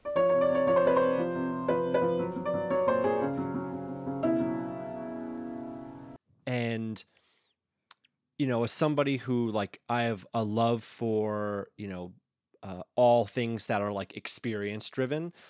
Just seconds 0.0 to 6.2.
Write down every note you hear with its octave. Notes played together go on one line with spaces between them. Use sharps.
D5
F3 C#5
C3 C#5
D5
C3 C#5
F3 C#5
C5
C3 B4
C3 C5
F3
C3
C3
F3 B4
C3
B4
F3
F#3
F#3
D5
F#3
F#3 C#5
A#2 C5
A#2 G#4
C#3
F#3
F#3
C#3
C#3
C#3
B2 E4
F#3